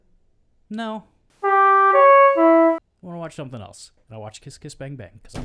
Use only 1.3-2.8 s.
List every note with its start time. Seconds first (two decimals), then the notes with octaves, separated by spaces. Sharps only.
1.44 G4
1.93 C#5
2.37 E4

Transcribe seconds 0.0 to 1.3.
"No,